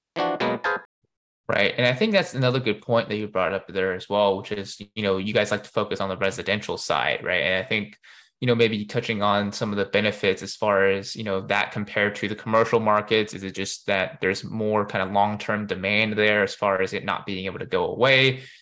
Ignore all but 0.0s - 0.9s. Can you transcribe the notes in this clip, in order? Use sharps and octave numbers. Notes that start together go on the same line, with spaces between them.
E3 F3 D4 F#4
B2 F#3 G#3 A#3 B3 B4
G#4 B4 C5 F5 G#5 A5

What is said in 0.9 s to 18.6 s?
Right. And I think that's another good point that you brought up there as well, which is, you know, you guys like to focus on the residential side, right? And I think, you know, maybe touching on some of the benefits as far as, you know, that compared to the commercial markets. Is it just that there's more kind of long term demand there as far as it not being able to go away?